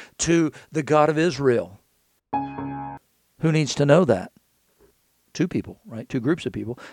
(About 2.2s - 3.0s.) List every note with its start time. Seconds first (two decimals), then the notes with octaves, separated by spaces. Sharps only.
2.33 C#2 G#5
2.58 C#2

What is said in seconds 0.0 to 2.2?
to the God of Israel.